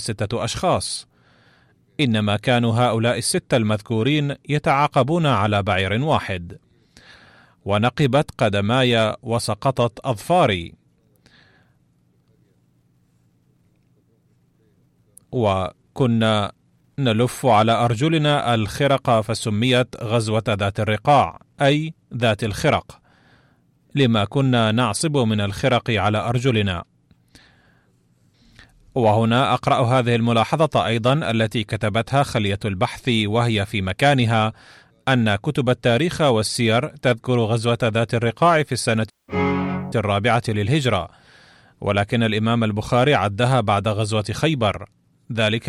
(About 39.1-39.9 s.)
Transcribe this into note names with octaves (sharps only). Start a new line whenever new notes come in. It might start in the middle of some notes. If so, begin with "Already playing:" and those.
F#2 C#3 F#3 G#4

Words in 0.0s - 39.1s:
ستة أشخاص إنما كانوا هؤلاء الستة المذكورين يتعاقبون على بعير واحد. ونقبت قدماي وسقطت أظفاري. وكنا نلف على أرجلنا الخرق فسميت غزوة ذات الرقاع أي ذات الخرق لما كنا نعصب من الخرق على أرجلنا. وهنا أقرأ هذه الملاحظة أيضا التي كتبتها خلية البحث وهي في مكانها أن كتب التاريخ والسير تذكر غزوة ذات الرقاع في السنة